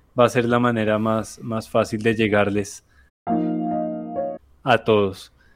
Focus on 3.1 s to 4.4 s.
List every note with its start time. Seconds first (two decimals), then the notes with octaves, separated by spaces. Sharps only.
3.27 F3 A#3 D#4 F5
3.71 D#5
4.16 C#5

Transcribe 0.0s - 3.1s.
va a ser la manera más, más fácil de llegarles